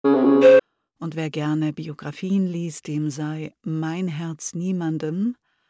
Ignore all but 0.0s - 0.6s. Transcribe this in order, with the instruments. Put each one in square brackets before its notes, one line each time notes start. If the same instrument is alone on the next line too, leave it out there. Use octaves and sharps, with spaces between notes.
[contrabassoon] C#3
C3
C#3
[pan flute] C5